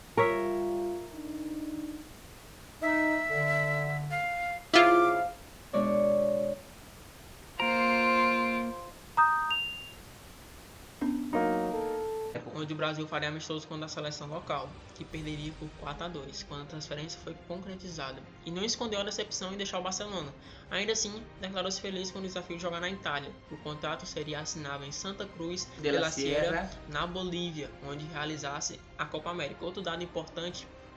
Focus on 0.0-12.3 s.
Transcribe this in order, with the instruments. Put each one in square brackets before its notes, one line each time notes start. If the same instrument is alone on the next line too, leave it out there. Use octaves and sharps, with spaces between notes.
[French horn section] G3 F4 [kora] A#4 C#5 E5
[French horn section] D4 D#4
[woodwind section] D#4 [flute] E5
[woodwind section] D3
[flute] F5
[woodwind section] C#2 F3 F5 [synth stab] E4 F4 [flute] D6
[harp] B2 G#3 D4 C#5 D5 E5
[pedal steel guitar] A#3 A#5 [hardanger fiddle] F4 C5 [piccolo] D7
[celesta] A#5 D#6 G6
F7
[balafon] B3 C#4 D4
[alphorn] F#3 [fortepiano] A#3 D#4
[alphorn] A4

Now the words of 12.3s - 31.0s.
época. onde o Brasil faria amistoso contra a seleção local, que perderia por 4 a 2 quando a transferência foi concretizada. E não escondeu a decepção em deixar o Barcelona. Ainda assim, declarou-se feliz com o desafio de jogar na Itália. O contrato seria assinado em Santa Cruz De la Sierra, na Bolívia, onde realizasse a Copa América. Outro dado importante